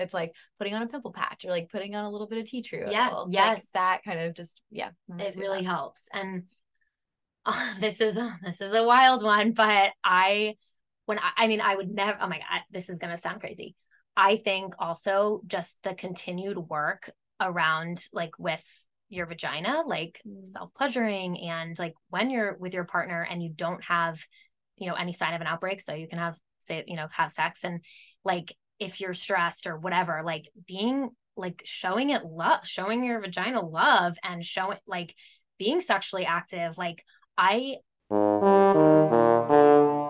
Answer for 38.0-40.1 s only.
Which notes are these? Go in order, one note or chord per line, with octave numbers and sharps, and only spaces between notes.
G#2
G3
D#3
A#2
D3